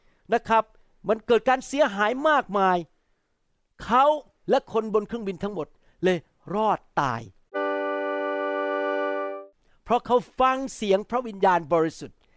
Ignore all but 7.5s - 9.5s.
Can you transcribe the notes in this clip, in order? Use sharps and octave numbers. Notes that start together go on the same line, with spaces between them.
D4 G4 B4 D5